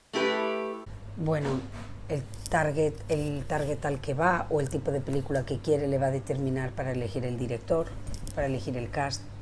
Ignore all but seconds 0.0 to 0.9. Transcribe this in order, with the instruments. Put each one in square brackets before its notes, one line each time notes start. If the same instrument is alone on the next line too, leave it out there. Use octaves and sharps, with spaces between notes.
[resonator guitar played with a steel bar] A3 E4 G4 B4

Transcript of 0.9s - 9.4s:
bueno, el target, el target al que va o el tipo de película que quiere le va a determinar para elegir el director, para elegir el cast,